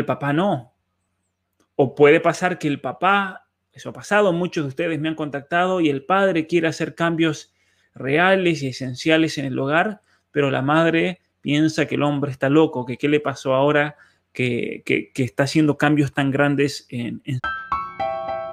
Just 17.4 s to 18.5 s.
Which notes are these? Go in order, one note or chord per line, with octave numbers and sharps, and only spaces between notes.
E6 G6
C#6 E6
E5 G5
E5 G5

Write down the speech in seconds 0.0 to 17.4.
papá no. O puede pasar que el papá eso ha pasado, muchos de ustedes me han contactado y el padre quiere hacer cambios reales y esenciales en el hogar, pero la madre piensa que el hombre está loco, que qué le pasó ahora, que, está haciendo cambios tan grandes en,